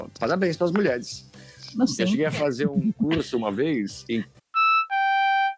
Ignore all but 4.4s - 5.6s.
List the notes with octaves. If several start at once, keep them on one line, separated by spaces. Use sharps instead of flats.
E6
G5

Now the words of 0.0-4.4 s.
Parabéns para as mulheres. Não Eu sei. cheguei a fazer um curso uma vez em